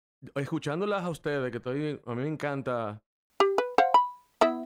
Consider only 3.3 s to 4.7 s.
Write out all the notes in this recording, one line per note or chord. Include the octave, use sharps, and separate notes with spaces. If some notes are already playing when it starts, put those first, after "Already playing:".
G4
B4
C5 F5 F#5
B5
B3 E4 E5